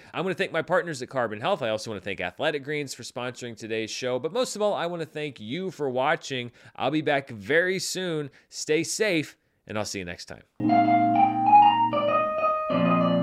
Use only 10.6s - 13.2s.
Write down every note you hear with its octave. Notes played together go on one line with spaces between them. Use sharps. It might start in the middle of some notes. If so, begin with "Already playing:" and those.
Already playing: A#2 G#3 C4 D#4
F5
F5
G5
G#5
A#5
D5
D#5
D#5
A#2 F3 C4 D5
D#5
D5